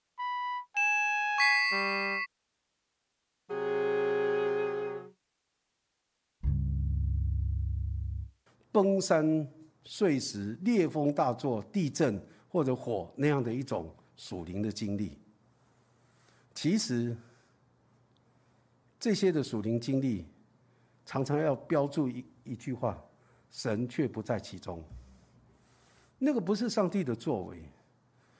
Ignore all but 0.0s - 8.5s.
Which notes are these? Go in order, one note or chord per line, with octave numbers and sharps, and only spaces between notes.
B5
G#5 E7
C#6 B6 C7
G3
C3 F#3 G#4
C#2 G2